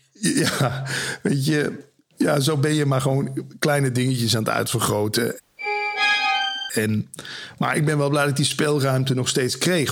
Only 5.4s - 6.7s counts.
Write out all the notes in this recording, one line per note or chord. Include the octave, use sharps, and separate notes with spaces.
G#4 D7
G5 G#5 D#6 G#6 C7
G6